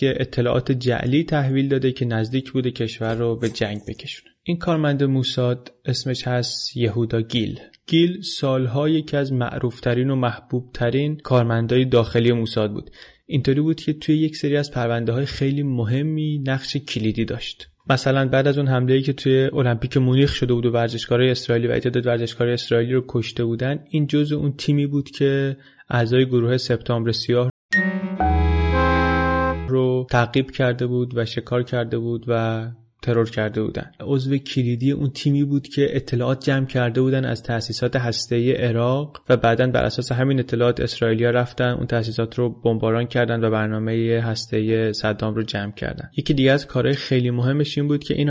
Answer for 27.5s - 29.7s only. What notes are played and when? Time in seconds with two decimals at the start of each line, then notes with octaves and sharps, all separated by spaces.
27.73 F#3 G3 A#6
28.20 D#2 E3 E4 G#4
28.73 C4 C5